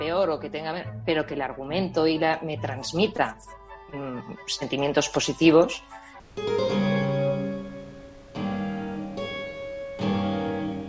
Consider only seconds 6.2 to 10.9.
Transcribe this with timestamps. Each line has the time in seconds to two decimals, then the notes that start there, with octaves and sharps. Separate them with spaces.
6.37 G#4
6.47 A#4
6.58 C5
6.69 C#3 G3 C#4 C#5
8.35 G2 D#3 A#3 C#4
9.17 C#5
9.99 G2 D#3 A#3 C#4